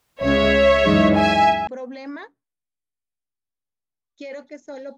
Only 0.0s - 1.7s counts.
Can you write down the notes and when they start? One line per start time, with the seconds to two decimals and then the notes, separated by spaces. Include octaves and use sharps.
0.22 C#2 C#3 G#3 C#5 E5
0.84 F#2 E3 G#3 D#4
1.15 E5 G#5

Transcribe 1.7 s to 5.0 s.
problema, quiero que solo